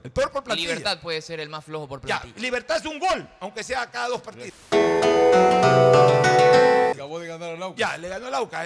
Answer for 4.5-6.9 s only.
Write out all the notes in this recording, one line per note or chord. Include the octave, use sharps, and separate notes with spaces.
E2 A3
E2 B3
F#3 C4
C4
C3 B3
D3 A3
G3
B3 F#4
A3
G3 C4